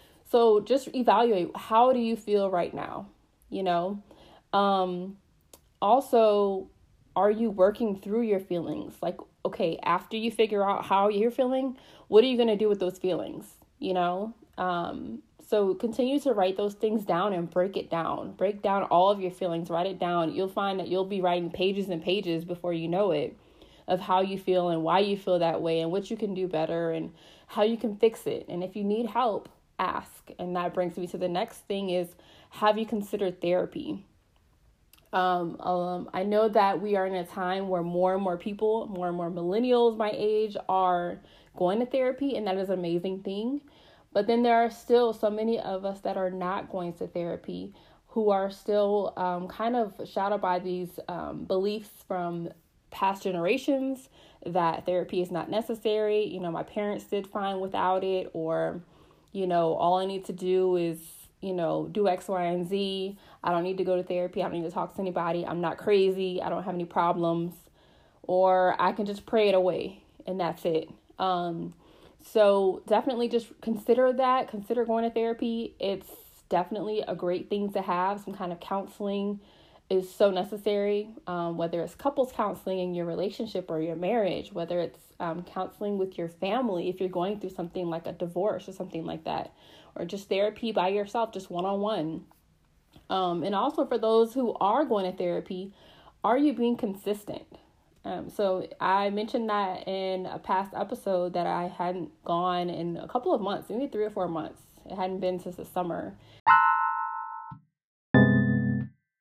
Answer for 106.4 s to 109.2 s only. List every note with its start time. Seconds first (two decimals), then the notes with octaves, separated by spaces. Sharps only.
106.47 A5 A#5 C6 E6 F#6
108.14 G2 C3 G#3 B3 A6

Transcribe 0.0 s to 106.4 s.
So just evaluate how do you feel right now, you know. Um, also are you working through your feelings? Like, okay, after you figure out how you're feeling, what are you going to do with those feelings? You know? Um, so continue to write those things down and break it down. Break down all of your feelings, write it down. You'll find that you'll be writing pages and pages before you know it of how you feel and why you feel that way and what you can do better and how you can fix it. And if you need help, ask. And that brings me to the next thing is have you considered therapy? Um, um, I know that we are in a time where more and more people, more and more millennials my age, are going to therapy, and that is an amazing thing. But then there are still so many of us that are not going to therapy who are still um, kind of shadowed by these um, beliefs from past generations that therapy is not necessary. You know, my parents did fine without it, or, you know, all I need to do is, you know, do X, Y, and Z. I don't need to go to therapy. I don't need to talk to anybody. I'm not crazy. I don't have any problems. Or I can just pray it away and that's it. Um, so definitely just consider that. Consider going to therapy. It's definitely a great thing to have. Some kind of counseling is so necessary, um, whether it's couples counseling in your relationship or your marriage, whether it's um, counseling with your family if you're going through something like a divorce or something like that, or just therapy by yourself, just one on one. And also for those who are going to therapy, are you being consistent? Um, so I mentioned that in a past episode that I hadn't gone in a couple of months, maybe three or four months. It hadn't been since the summer.